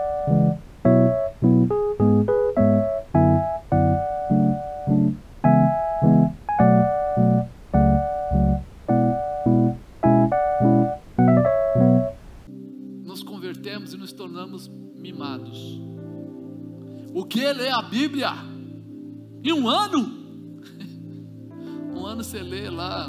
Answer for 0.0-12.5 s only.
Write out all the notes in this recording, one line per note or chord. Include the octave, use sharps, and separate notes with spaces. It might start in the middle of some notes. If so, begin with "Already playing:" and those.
Already playing: D5 F#5
C#3 E3 G#3
B2 F#3 B3 E4 C#5 E5
B2 F#3 B3 E4
G#4
G#2 G#3 B3 G#4
G#4 B4
G#2 G#3 B3 C#5 E5
F#2 D3 F#3 B3 E4 E5 G#5
F#2 D3 F#3 B3 E4 D5 F#5
C#3 F#3 A3 D4
C#3 F#3 A3 D4
C#3 E3 G#3 B3 E5 G#5
C#3 E3 G#3 B3
G#5
B2 F#3 A3 D5 F#5
B2 F#3 A3
C#2 C#3 F#3 A3 D5 F#5
C#2 C#3 F#3 A3
B2 G#3 B3 E4 D5 F#5
B2 G#3 B3 E4
B2 G#3 C#4 E4 E5 G#5
D5 F#5
B2 G#3 C#4 E4
B2 F#3 B3 F#5
E5
D5
C#5 E5
B2 F#3 B3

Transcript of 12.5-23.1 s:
nos convertemos e nos tornamos mimados. O que é a Bíblia? Em um ano? Um ano você lê lá